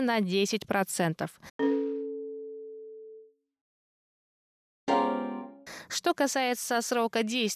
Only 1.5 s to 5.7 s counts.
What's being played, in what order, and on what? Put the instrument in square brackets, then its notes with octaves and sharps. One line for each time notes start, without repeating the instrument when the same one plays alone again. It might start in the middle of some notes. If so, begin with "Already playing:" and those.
[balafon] C#4 B4 [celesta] A4
[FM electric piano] G#3 B3 C5 [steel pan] C#4 F5 [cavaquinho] F4 G4 A#4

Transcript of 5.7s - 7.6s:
Что касается срока действия